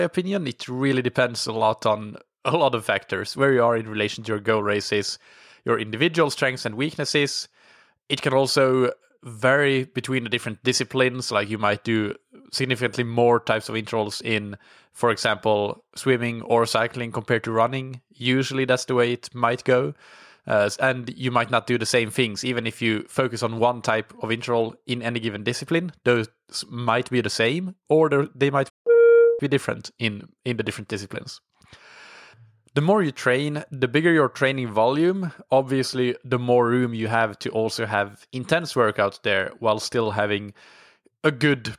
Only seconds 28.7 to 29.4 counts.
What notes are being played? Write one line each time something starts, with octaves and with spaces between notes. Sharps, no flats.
A#4